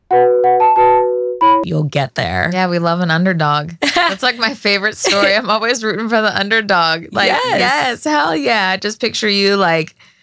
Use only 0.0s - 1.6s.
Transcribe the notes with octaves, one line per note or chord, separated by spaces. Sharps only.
F#4 B4 F#5
F#5
A5
F#4 B4 A5
E4 C#5 B5